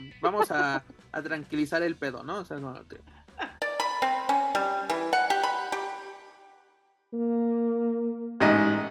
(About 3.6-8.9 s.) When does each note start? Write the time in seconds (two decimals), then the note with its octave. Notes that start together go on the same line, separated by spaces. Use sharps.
3.62 D5
3.80 B5
4.02 C4
4.29 C#4
4.55 G3
4.89 E3
5.13 F#5
5.30 G4
5.43 B5
5.72 G4
7.13 A#3
8.40 A1 G#2 D#5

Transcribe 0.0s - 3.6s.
vamos a, a, tranquilizar el pedo, ¿no? O sea, no,